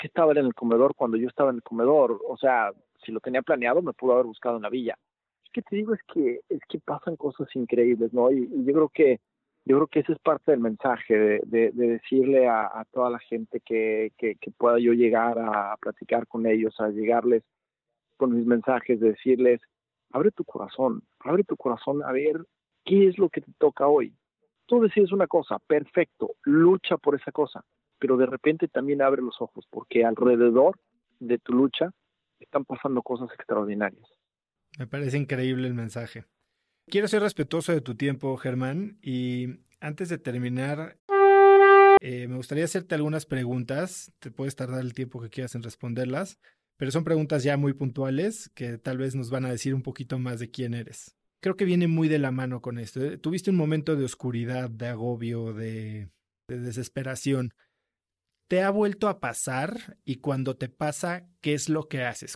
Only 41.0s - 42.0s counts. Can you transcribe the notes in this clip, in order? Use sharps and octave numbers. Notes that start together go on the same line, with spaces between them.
G4
G4